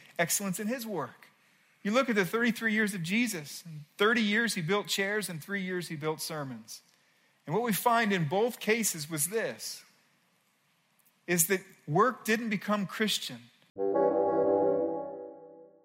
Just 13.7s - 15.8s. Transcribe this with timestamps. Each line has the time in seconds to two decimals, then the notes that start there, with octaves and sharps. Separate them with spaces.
13.77 G2
13.93 E3 G3 C#4
14.10 G2
14.27 E3 G3 C#4
14.44 G2
14.60 E3 G3 C#4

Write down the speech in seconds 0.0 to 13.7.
excellence in his work. You look at the 33 years of Jesus. In 30 years he built chairs, and three years he built sermons. And what we find in both cases was this is that work didn't become Christian